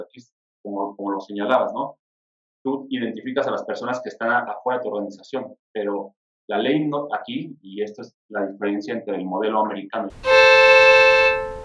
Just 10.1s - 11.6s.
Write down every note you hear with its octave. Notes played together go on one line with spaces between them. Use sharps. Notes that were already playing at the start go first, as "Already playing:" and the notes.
A4 C5